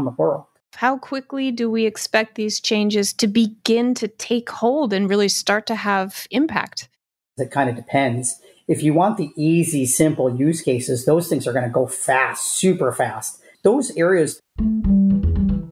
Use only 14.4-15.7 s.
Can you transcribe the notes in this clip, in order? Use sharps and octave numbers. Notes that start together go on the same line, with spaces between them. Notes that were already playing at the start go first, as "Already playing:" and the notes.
A3
G3
E3
E2
G3
E3